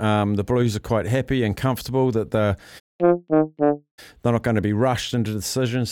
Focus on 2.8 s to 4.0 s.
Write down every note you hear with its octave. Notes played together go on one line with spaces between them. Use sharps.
F3
D#3
D3